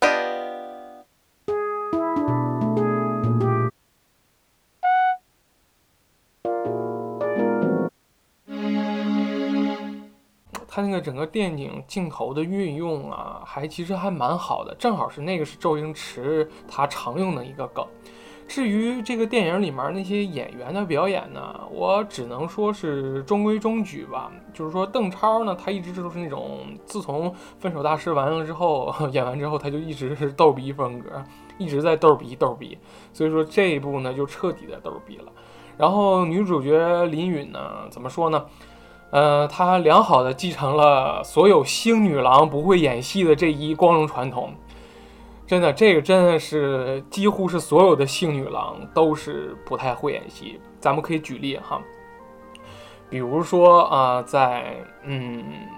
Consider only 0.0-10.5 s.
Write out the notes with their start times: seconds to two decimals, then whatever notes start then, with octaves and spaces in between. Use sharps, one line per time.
0.02 B3 D4 F4 G4 D#5
1.48 G#4
1.93 E4
2.16 D4
2.28 B2
2.61 A3
2.77 G#4
3.24 A#2
3.41 G4
4.83 F#5
6.45 F4 A#4 D5 F5
6.65 A#2 E4 F#4 G#4
7.21 G#4 D5
7.36 G#3 B3 D#4 F4 A#4
7.62 E3 F3 G3 A3 C4 F#4
8.45 G#3 C#4 G#4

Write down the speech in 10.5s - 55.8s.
他那个整个电影镜头的运用啊，还其实还蛮好的，正好是那个是周星驰他常用的一个梗。至于这个电影里面那些演员的表演呢，我只能说是中规中矩吧。就是说邓超呢，他一直都是那种自从《分手大师》完了之后， 演完之后他就一直是逗逼风格，一直在逗逼逗逼，所以说这一部呢就彻底的逗逼了。然后女主角林允呢，怎么说呢？呃，她良好的继承了所有星女郎不会演戏的这一光荣传统。真的，这个真的是几乎是所有的性女郎都是不太会演戏。咱们可以举例哈，比如说啊，在嗯